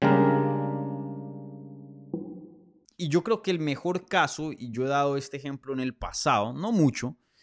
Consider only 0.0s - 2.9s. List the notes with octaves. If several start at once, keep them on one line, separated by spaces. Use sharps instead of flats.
C#3 G3 G#3 A#3 D4 A#4